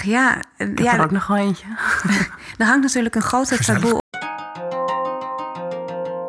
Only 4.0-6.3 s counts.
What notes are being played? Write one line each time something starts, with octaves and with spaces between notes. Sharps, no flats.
F#5
D#4 G#5
D#4
F3
C4
C4 A#5
D#4
C4
D#4
F3
A#3
F3
F3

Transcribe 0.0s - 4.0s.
Ja, ik ja, heb er ook nog wel eentje. Er hangt natuurlijk een grote taboe op...